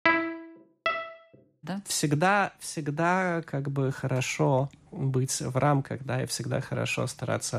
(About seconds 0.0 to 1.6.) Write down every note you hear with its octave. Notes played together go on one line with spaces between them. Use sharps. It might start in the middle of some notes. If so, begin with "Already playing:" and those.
E4
E5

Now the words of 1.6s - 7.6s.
да? Всегда, всегда как бы хорошо быть в рамках, да, и всегда хорошо стараться